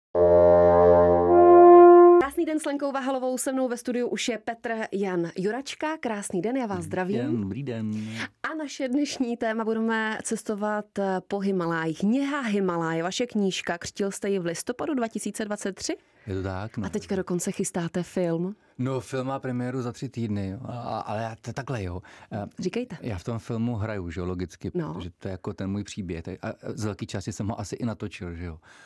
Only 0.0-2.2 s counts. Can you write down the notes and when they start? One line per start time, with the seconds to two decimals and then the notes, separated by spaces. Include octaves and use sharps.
0.15 F2
1.28 F4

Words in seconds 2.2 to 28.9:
Krásný den s Lenkou Vahalovou, se mnou ve studiu už je Petr Jan Juračka. Krásný den, já vás zdravím. Den, dobrý den. A naše dnešní téma budeme cestovat po Himalájích. Kniha Himaláje, vaše knížka, křtil jste ji v listopadu 2023? Je to tak, no. A teďka dokonce chystáte film. No, film má premiéru za tři týdny, jo. A, ale já to takhle, jo. Říkejte. Já v tom filmu hraju, že jo, logicky, No. protože to je jako ten můj příběh. A z velké části jsem ho asi i natočil, že jo.